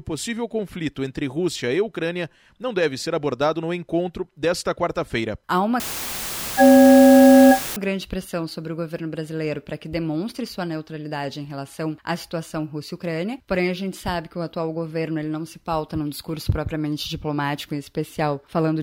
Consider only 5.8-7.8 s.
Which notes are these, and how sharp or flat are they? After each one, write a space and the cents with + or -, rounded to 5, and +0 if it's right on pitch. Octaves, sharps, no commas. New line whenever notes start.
C4 -10 C#5 -10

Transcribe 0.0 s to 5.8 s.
possível conflito entre Rússia e Ucrânia não deve ser abordado no encontro desta quarta-feira. Há uma